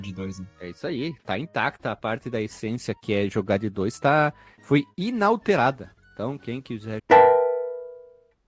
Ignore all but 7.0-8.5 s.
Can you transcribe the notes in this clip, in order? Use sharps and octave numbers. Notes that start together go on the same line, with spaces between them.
A#4 B4 E5 G5 A5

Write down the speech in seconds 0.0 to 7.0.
de dois. Né? É isso aí, tá intacta. A parte da essência que é jogar de dois tá, foi inalterada. Então, quem quiser